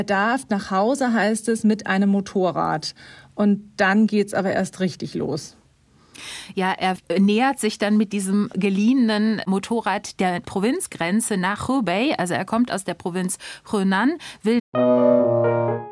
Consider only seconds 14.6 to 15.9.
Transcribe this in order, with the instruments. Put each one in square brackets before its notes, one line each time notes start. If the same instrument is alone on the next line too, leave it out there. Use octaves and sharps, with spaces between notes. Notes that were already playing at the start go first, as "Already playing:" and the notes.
[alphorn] B2 [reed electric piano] D#5
[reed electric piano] D5
[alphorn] A#2
[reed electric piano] A#4
G#4